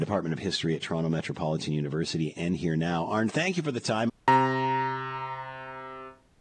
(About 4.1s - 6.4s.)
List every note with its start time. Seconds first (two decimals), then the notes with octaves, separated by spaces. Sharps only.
4.28 C3 A#5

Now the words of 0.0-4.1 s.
Department of History at Toronto Metropolitan University, and here now. Arne, thank you for the time.